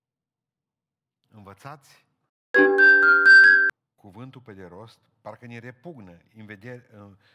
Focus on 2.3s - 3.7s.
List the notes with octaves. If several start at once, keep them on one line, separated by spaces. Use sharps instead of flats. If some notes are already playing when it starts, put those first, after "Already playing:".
D4 G4 B4 G#6
G6
F6
G6
G#6